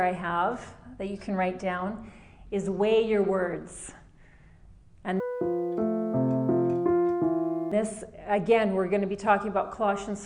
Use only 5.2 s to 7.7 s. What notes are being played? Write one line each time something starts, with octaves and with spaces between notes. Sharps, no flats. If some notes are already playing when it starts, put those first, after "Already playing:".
Already playing: B4
F3
A3
C3
F3
F4
E3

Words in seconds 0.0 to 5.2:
I have that you can write down is weigh your words. And